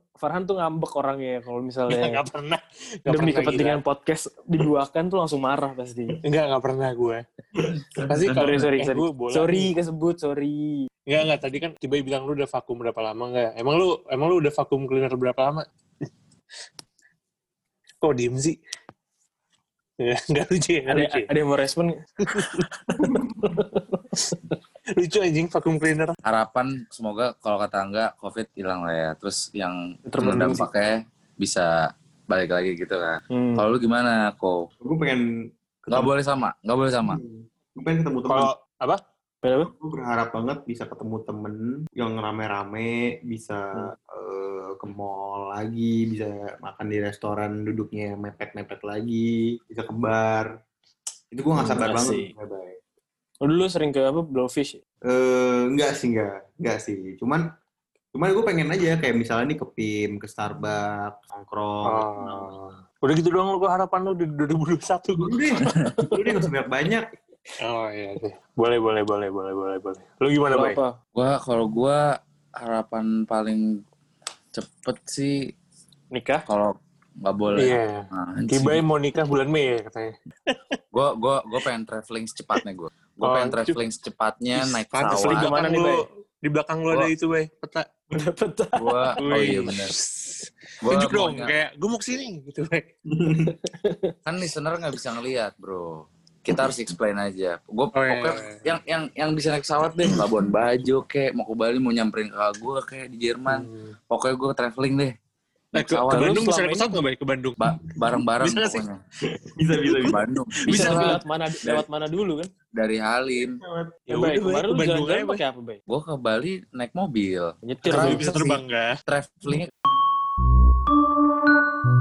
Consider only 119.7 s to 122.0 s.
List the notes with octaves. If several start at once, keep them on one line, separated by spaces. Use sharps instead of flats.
C#6
B1
D4 D6
F#6
B2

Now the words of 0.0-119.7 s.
Farhan tuh ngambek orangnya kalau Enggak, misalnya enggak pernah. Enggak demi pernah kepentingan gila. podcast diduakan tuh langsung marah pasti. Enggak, enggak pernah gue. Pasti kalau sorry sorry eh, sorry. gue bola sorry kesebut sorry. Enggak, enggak. Tadi kan tiba bilang lu udah vakum berapa lama enggak? Emang lu emang lu udah vakum cleaner berapa lama? Kok diem sih? Enggak, lucu ya? Ada lucu ya? ada yang mau respon? Lucu anjing vakum cleaner. Harapan semoga kalau kata Angga COVID hilang lah ya. Terus yang Terbendung kena sih. dampaknya bisa balik lagi gitu kan. Hmm. Kalau lu gimana, Ko? Gue pengen Nggak boleh sama, nggak boleh sama. Gue pengen ketemu teman. Kalau apa? Kenapa? Gue berharap banget bisa ketemu temen yang rame-rame, bisa eh, ke mall lagi, bisa makan di restoran duduknya mepet-mepet lagi, bisa ke bar. Itu gue gak sabar Hmm, banget. Bye-bye. Dulu sering ke apa Blowfish? Eh, enggak sih, enggak. Enggak sih. Cuman cuman gue pengen aja kayak misalnya nih ke PIM, ke Starbucks, nongkrong. Oh. Udah gitu doang lu gua harapan lu di 2021 gua. Udah, udah gak usah banyak. Oh iya sih. Boleh, boleh, boleh, boleh, boleh, boleh. Lu gimana, Lo Bay? apa? Gua kalau gua harapan paling cepet sih Nikah? kalau nggak boleh. Iya. Nah, anjing. Kibay mau nikah bulan Mei ya katanya. Gua gua gua pengen traveling secepatnya gua. Gua Oh, pengen traveling secepatnya naik Pantes pesawat. di Gimana belakang nih, lu, Bay? di belakang lu ada itu, Bay. Peta. Dapat Gua oh iya Wih. benar. Gua Tunjuk dong, maunya- kayak gue mau ke sini gitu, Bay. kan listener nggak bisa ngelihat bro kita harus explain aja gue Oh, iya, pokoknya iya. yang yang yang bisa naik pesawat deh Labuan Bajo kayak mau ke Bali mau nyamperin kakak gue kayak di Jerman Hmm. pokoknya gue traveling deh Eh, ke, ke Kawan lu Bandung bisa naik pesawat nggak, Bay? Ke Bandung? Ba- bareng-bareng Bisa sih? Bisa, bisa, bisa. Bandung. Bisa Bisa lewat mana lewat mana dulu kan? Dari Halim. Ya Ya, udah, Bay, kemarin ke lu Bandung jalan-jalan pakai apa, Bay? Gue ke Bali naik mobil. Nyetir. Keren. bisa terbang nggak? Travelingnya